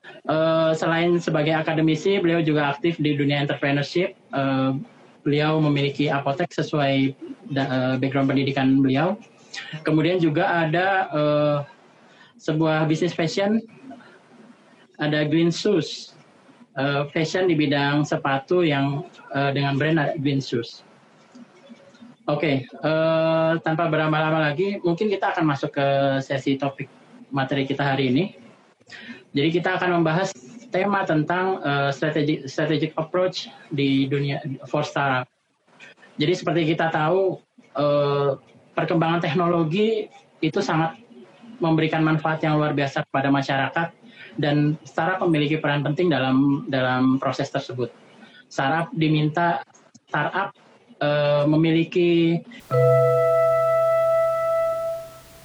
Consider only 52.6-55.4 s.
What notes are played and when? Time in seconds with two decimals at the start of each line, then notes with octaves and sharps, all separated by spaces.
52.71 C3 B4 E5